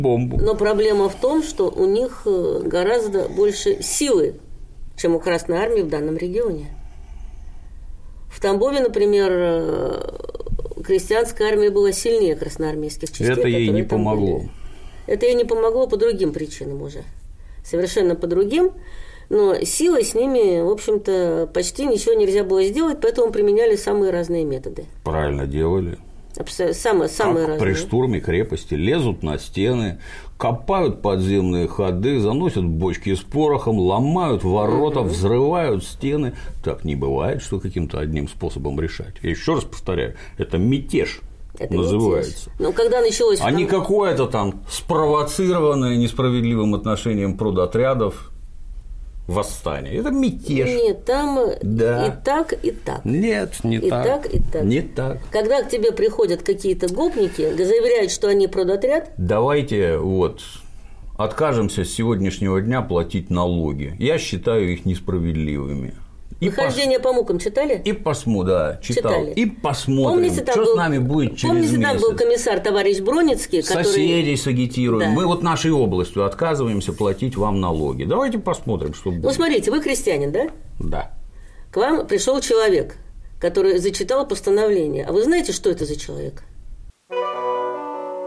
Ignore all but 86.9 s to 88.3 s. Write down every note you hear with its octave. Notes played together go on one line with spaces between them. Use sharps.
F#3 B4
D5
B2 B4
D4
D4
F#3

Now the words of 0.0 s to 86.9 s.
бомбу. Но проблема в том, что у них э, гораздо больше силы, чем у Красной Армии в данном регионе. В Тамбове, например, э, крестьянская армия была сильнее красноармейских частей. Это ей не помогло. Были. Это ей не помогло по другим причинам уже. Совершенно по другим. Но силой с ними, в общем-то, почти ничего нельзя было сделать, поэтому применяли самые разные методы. Правильно делали. Как разные. При штурме крепости лезут на стены, копают подземные ходы, заносят бочки с порохом, ломают ворота, угу. взрывают стены. Так не бывает, что каким-то одним способом решать. Я еще раз повторяю, это мятеж. Это называется. Но когда началось... А не какое-то там спровоцированное несправедливым отношением продотрядов восстание. Это мятеж. Нет, там да. и так, и так. Нет, не и так. И так, и так. Не так. Когда к тебе приходят какие-то гопники, заявляют, что они продотряд. Давайте вот откажемся с сегодняшнего дня платить налоги. Я считаю их несправедливыми. И Выхождение пос... по мукам читали? И посму, да, читал. Читали. И посмотрим, помните, там что был, с нами будет через помните, месяц. там был комиссар товарищ Броницкий, который… Соседей сагитируем. Да. Мы вот нашей областью отказываемся платить вам налоги. Давайте посмотрим, что будет. Ну, смотрите, вы крестьянин, да? Да. К вам пришел человек, который зачитал постановление. А вы знаете, что это за человек?